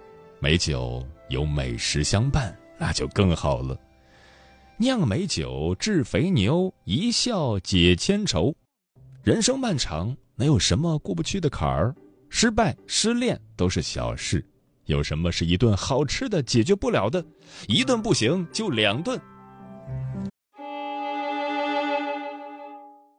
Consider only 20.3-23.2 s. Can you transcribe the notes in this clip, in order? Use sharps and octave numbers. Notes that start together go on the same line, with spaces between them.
D4 G#4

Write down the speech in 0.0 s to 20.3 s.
美酒有美食相伴，那就更好了。酿美酒治肥牛，一笑解千愁。人生漫长，能有什么过不去的坎儿？失败、失恋都是小事，有什么是一顿好吃的解决不了的？一顿不行就两顿。